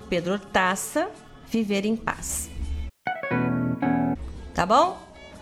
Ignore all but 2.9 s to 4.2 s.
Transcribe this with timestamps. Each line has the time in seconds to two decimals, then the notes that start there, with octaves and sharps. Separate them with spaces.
3.07 F#5
3.15 E5
3.23 C#5
3.31 E2 B2 A3 C#4 F#4 B4
3.82 E2 B2 A3 C#4 C#5 F#5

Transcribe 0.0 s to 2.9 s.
Pedro Taça, Viver em Paz.